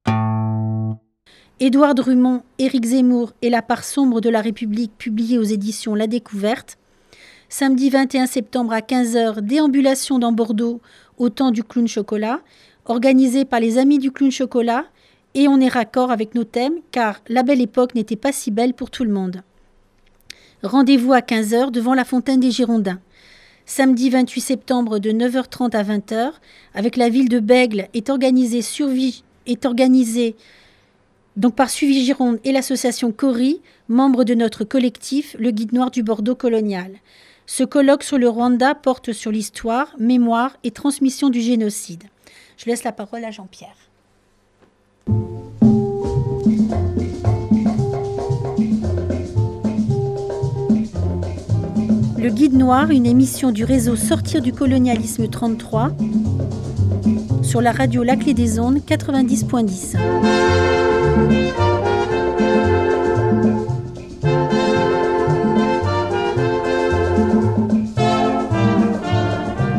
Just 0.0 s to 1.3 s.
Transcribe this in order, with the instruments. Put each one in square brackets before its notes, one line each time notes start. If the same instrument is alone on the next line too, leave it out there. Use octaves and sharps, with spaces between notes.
[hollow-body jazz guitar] A2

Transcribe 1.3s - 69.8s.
Édouard Drummond, Éric Zemmour et La part sombre de la République publié aux éditions La Découverte. Samedi 21 septembre à 15h, déambulation dans Bordeaux au temps du clown chocolat, organisé par les amis du clown chocolat, et on est raccord avec nos thèmes, car la belle époque n'était pas si belle pour tout le monde. Rendez-vous à 15h devant la fontaine des Girondins. Samedi 28 septembre de 9h30 à 20h, avec la ville de Bègle, est organisé, est organisé donc par Suivi Gironde et l'association Cori, membres de notre collectif Le Guide Noir du Bordeaux colonial. Ce colloque sur le Rwanda porte sur l'histoire, mémoire et transmission du génocide. Je laisse la parole à Jean-Pierre. Le Guide Noir, une émission du réseau Sortir du colonialisme 33 sur la radio La Clé des Ondes 90.10.